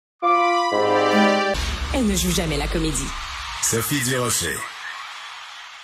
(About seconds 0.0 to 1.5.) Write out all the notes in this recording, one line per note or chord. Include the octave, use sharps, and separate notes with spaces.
F4 B5 D6
G#2 C4 F4 G4 D5 B5
G#3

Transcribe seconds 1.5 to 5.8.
elle ne joue jamais la comédie. Sophie Durocher.